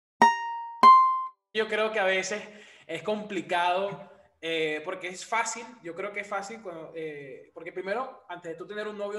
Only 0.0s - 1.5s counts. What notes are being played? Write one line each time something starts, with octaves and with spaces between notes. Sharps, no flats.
A#5
C6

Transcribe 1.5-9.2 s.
yo creo que a veces es complicado eh, porque es fácil, yo creo que es fácil, cuando, eh, porque primero, antes de tú tener un novio